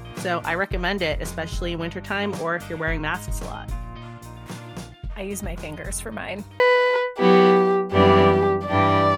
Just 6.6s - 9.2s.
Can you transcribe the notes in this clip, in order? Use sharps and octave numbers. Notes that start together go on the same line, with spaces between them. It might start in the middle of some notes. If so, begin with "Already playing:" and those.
Already playing: B4
F#3 B3 E4 G4
F#2 E3 G3 B3 D4 G4
G2 E3 G3 D4 G4 D5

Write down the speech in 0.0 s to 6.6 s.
So I recommend it, especially in wintertime or if you're wearing masks a lot. I use my fingers for mine.